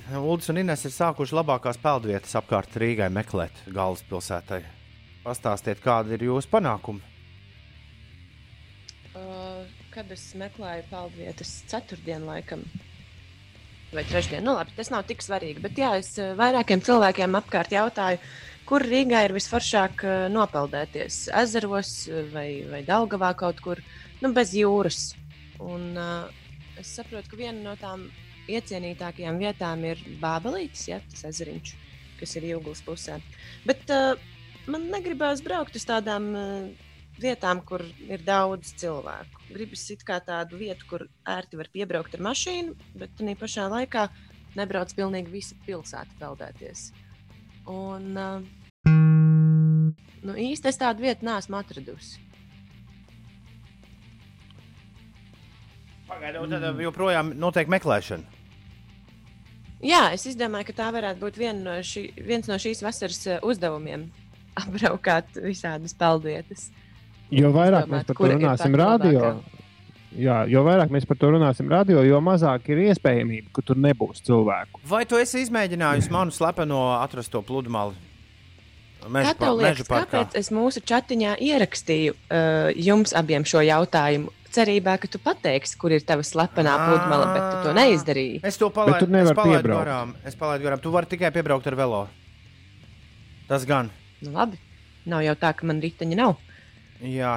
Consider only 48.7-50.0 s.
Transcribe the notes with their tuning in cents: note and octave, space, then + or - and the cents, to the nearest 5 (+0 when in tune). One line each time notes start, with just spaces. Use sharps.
D#3 +20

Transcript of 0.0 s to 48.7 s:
Ulas un Ines ir sākuši labākās peldvietas apkārt Rīgai meklēt galvaspilsētai. Pastāstiet, kādi ir jūsu panākumi? Uh, kad es meklēju peldvietas ceturtdienu laikam. Vai trešdien? Nu, labi, tas nav tik svarīgi. Bet jā, es vairākiem cilvēkiem apkārt jautāju, kur Rīgā ir visforšāk nopeldēties. Ezeros vai, vai Daugavā kaut kur, nu, bez jūras. Un, uh, es saprotu, ka viena no tām iecienītākajām vietām ir Bābelītis, ja, tas ezeriņš, kas ir Jūglas pusē. Bet uh, man negribās braukt uz tādām uh, vietām, kur ir daudz cilvēku. Gribas it kā tādu vietu, kur ērti var piebraukt ar mašīnu, bet tā pašā laikā nebrauc pilnīgi visa pilsēta peldēties. Un uh,